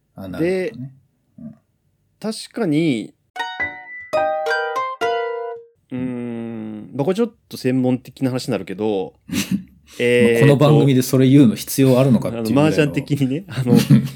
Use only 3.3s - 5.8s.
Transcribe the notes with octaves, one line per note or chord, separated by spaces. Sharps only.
F#5 A#5
B6
D#5 G5 D#6
A#4 B4 G6
C5
A#4 B4 F5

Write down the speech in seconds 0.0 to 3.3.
あなるほどね。確かに、